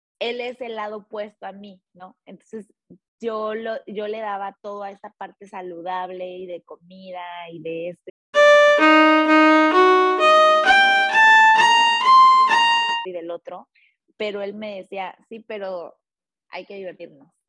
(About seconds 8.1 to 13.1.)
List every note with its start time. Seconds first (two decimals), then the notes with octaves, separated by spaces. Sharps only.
8.35 D5
8.80 D#4
9.27 D#4
9.73 F#4
10.19 D#5
10.65 G5
11.11 A5
11.57 A#5
12.03 C6
12.49 A#5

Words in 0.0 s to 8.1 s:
él es el lado opuesto a mí, ¿no? Entonces yo, lo, yo le daba toda esa parte saludable y de comida y de esto